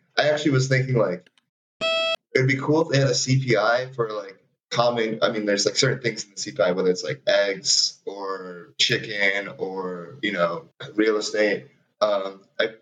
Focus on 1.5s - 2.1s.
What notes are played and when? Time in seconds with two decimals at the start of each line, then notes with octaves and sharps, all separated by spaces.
1.81 E5